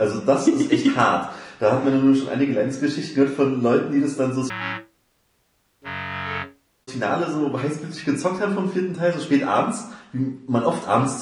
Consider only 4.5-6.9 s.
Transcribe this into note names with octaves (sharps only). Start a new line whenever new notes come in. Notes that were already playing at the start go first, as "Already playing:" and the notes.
Already playing: A2 F#3
C#4
F#2 C#3 F#3
A4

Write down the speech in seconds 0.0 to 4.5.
Also das ist echt hart. Da hat man nur schon einige Leidensgeschichten gehört von Leuten, die das dann so das